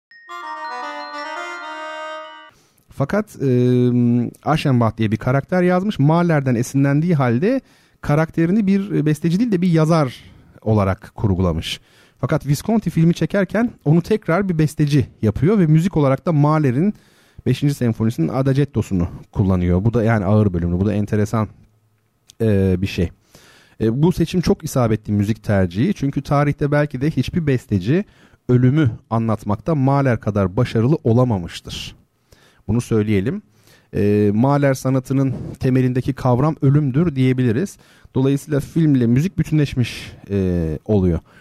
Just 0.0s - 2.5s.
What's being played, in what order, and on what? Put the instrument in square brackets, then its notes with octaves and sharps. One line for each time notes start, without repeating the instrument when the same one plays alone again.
[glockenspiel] A#6
[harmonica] F4 [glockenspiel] D6
[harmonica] D#4
[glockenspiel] A#6
[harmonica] D#4
[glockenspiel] F#6
[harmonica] B3
[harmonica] D4 [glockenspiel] D#6
[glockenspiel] F#6
[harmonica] D4
[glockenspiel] B6
[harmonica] D#4
[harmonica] F4 [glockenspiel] D#6
[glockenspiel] F#6
[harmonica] D#4
[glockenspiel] D#6
D#6
D#6
F#7